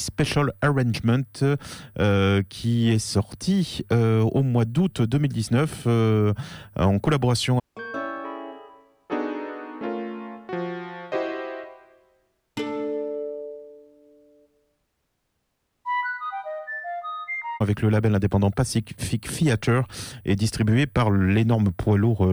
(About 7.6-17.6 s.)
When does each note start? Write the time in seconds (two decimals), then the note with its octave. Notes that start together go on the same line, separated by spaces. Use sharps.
7.77 A#3 C#6 G6
7.94 C#4 E4 G4 D5 C#6 E6
8.24 G#4 A4 B5
9.10 B3 D4 D#4 F#4 G#4 A4
9.81 A3 C#4 F4 A#4
10.49 F3 F#4
11.12 E4 F#4 G4 C5 D#5
12.57 D4 A4
15.86 B5
16.04 F#6
16.20 D#6
16.32 G5
16.45 D#5
16.67 A6
16.84 F5
17.03 D#6
17.28 C7
17.43 A#5